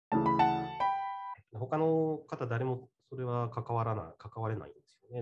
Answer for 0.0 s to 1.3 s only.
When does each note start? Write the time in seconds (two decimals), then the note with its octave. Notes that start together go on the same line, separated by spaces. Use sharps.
0.12 D2 C#3 E3 A5
0.26 B5
0.39 F#5 A5
0.80 G5 B5